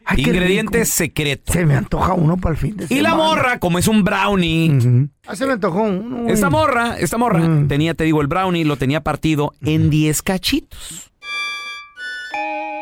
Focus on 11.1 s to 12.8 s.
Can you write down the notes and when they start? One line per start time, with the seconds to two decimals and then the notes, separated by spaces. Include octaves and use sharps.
11.26 D6 G#6
11.98 F#6 A6
12.34 D#4 G#5 D7 D#7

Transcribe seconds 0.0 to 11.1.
Ay, ingrediente secreto. Se me antoja uno para el fin de Y semana. la morra, como es un brownie. Ah, se me antojó uno. esta morra, esta morra, Mm. tenía, te digo, el brownie lo tenía partido en 10 cachitos.